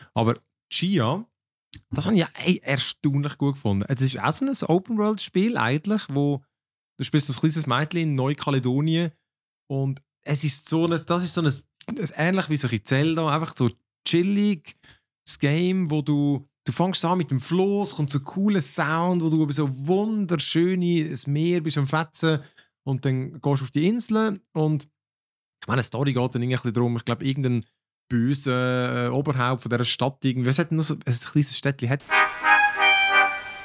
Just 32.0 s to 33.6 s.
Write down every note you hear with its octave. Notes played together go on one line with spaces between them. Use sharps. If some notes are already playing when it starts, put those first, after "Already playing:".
G#3 B3 D#4 G4
G#3 C4 D#4 G#5
B3 D#4 G4 G5
G#3 B3 D4 G4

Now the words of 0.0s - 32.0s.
Aber Chia, das habe ich ja ey, erstaunlich gut gefunden. Es ist auch so ein Open-World-Spiel eigentlich, wo du spielst ein kleines Mädchen in Neukaledonien und es ist so ein, das ist so ein ähnlich wie so ein Zelda, einfach so chillig, das Game, wo du Du fängst an mit dem Floß, kommt so ein cooler Sound, wo du über so wunderschönes Meer bist am Fetzen und dann gehst du auf die Insel und ich meine, die Story geht dann irgendwie darum, ich glaube, irgendein böser äh, Oberhaupt von dieser Stadt, irgendwie, was hat noch so, ein kleines Städtchen hat